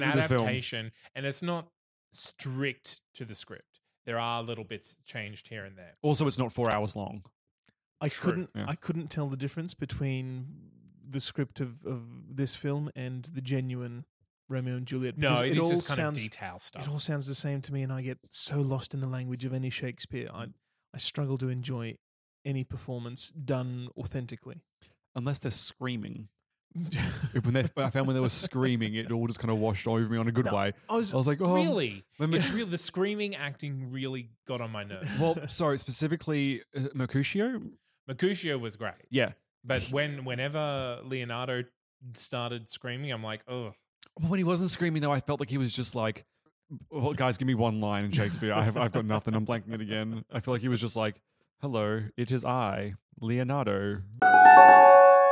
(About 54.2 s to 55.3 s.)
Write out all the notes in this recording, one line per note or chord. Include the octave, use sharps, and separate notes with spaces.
F#5
G#5
A5
C#5
G#5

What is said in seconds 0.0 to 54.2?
with this film. adaptation, and it's not strict to the script. There are little bits changed here and there. Also, it's not four hours long. I True, couldn't yeah. I couldn't tell the difference between the script of, of this film and the genuine Romeo and Juliet. No, because it is all just kind sounds of detail stuff. it all sounds the same to me, and I get so lost in the language of any Shakespeare. I I struggle to enjoy any performance done authentically. Unless they're screaming. when they, I found when they were screaming, it all just kind of washed over me on a good No, way. I was I was like, oh, really, let it's real. The screaming acting really got on my nerves. Well, sorry, specifically uh, Mercutio. Mercutio was great, Yeah, but when whenever Leonardo started screaming, I'm like, oh, But when he wasn't screaming though, I felt like he was just like, well, "Guys, give me one line in Shakespeare. I have, I've got nothing. I'm blanking it again." I feel like he was just like, "Hello, it is I, Leonardo,